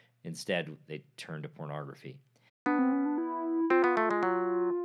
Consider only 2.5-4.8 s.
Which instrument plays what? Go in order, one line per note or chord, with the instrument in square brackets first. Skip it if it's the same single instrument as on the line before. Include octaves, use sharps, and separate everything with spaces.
[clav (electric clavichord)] B3 [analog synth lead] D4
[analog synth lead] C4
C#4
D4
E4
[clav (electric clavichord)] C4 [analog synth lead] F4
[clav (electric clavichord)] B3
A3
G#3
F#3